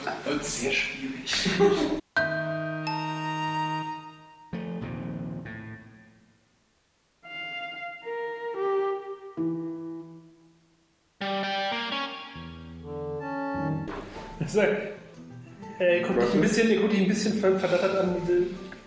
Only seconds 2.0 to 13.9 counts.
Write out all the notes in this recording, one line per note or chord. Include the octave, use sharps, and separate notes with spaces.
D#3 E5 G6
A5 A#5
F3 A3
A#1 D#2 C3 F3
A2
F5
A#4
G4
E3
G3
D5 G5
A#3
C#4
E2
D3
C#4 A5
F2 A2 D#3 G3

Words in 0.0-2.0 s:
Wird sehr schwierig.